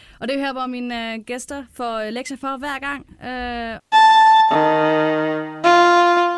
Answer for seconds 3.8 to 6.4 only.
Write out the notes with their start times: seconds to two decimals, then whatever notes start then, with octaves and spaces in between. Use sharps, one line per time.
3.92 A5
4.51 D#3
5.64 F4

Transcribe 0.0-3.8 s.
Og det er her, hvor mine øh, gæster får øh, lektier for hver gang øh,